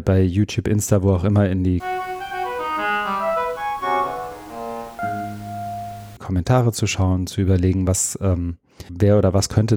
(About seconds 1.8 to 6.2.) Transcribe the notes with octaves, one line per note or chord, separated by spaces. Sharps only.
F#4
F#4
G5
F#4
B4
D#4
G#3
G3
E5
B4
G#5 C#6
C3 C#4 F#4 C#6
D3 E3
G#2
A#2
G#2 F5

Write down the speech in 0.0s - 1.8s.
bei YouTube, Insta, wo auch immer in die